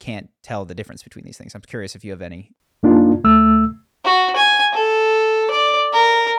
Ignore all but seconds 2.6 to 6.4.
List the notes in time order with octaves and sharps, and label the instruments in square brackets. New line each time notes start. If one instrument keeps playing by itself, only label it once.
[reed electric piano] F#2 A#3 D4 D#4 F4
D2 A3 E6
[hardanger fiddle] F#4
G#5
A4
D5
A#4